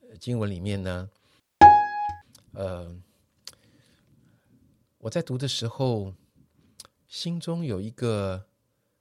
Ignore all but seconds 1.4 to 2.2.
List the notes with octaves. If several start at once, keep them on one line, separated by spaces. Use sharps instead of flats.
G#5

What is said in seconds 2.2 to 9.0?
呃，我在读的时候，心中有一个